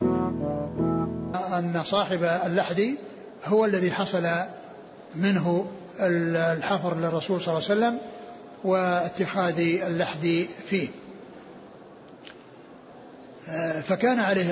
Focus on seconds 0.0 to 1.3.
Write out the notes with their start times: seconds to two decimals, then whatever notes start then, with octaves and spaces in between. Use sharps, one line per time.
0.01 E2 B2 F#3 A3 E4
0.38 D3
0.76 E2 B2 E3 A3 E4
1.14 E3